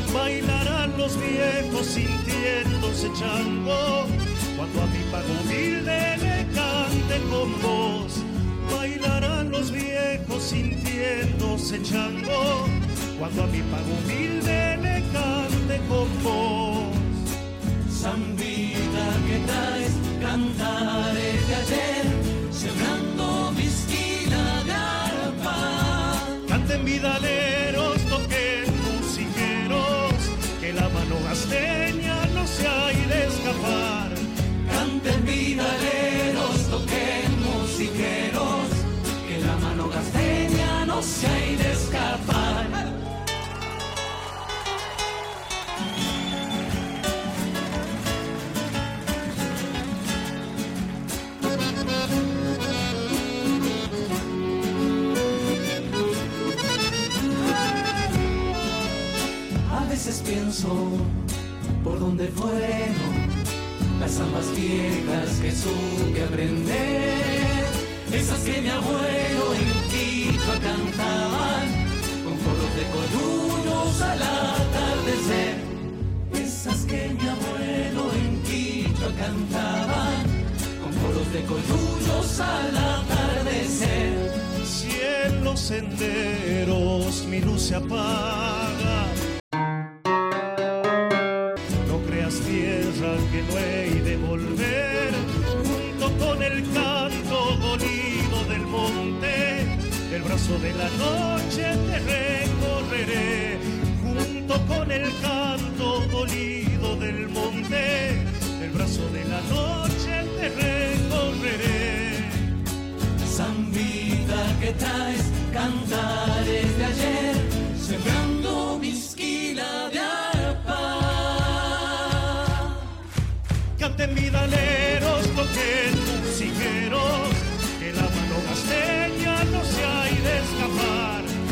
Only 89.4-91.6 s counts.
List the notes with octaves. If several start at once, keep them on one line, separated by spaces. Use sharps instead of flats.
D#3
F#3
G3
G3
G#3
G3